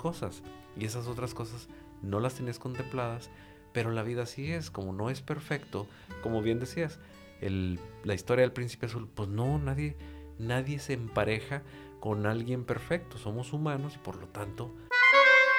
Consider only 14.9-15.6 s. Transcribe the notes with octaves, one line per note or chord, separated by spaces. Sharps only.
B4
C6
C#5
C5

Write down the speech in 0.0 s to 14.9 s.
cosas. Y esas otras cosas no las tienes contempladas, pero la vida sí es, como no es perfecto, como bien decías, la historia del príncipe azul, pues no, nadie nadie se empareja con alguien perfecto, somos humanos y por lo tanto